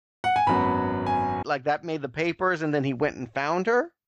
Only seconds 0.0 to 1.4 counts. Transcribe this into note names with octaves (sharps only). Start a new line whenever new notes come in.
F#5
G#5
G#1 F#2 F#3 B3 B5
G#5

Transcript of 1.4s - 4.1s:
Like that made the papers and then he went and found her?